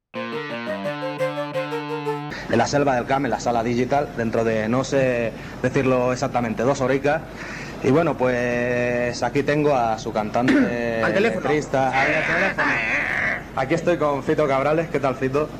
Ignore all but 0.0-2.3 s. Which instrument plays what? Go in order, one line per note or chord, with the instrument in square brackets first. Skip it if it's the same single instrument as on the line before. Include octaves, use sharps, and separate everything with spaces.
[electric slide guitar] A#2 [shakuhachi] C5
[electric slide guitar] D3 [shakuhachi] A#4
[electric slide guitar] A#2 [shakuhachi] D5
[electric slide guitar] G2 [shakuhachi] D#5
[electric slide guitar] D3 [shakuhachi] D5
[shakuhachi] C5
[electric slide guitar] D3 [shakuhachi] C5
[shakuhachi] D5
[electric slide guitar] D3 [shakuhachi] C5
[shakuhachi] A#4
A#4
A4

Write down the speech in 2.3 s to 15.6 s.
en, la selva del Cam, en la sala digital, dentro de, no sé decirlo exactamente, dos horicas. Y bueno, pues aquí tengo a su cantante, al teléfono. Letrista, al teléfono. Aquí estoy con Fito Cabrales, ¿qué tal Fito?